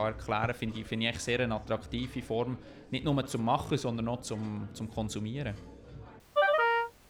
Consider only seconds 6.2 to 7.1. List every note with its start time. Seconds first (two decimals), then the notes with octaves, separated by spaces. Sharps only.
6.36 D5
6.42 G5
6.47 D5
6.53 D#5
6.59 A#4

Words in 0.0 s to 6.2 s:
erklären, finde ich, find ich sehr eine attraktive Form, nicht nur zum Machen, sondern auch zum, zum Konsumieren.